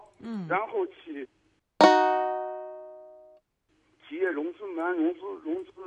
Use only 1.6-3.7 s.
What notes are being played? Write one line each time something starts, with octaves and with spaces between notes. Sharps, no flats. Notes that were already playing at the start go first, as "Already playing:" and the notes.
D#4 F#4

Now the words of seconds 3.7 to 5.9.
企业融资难、融资融资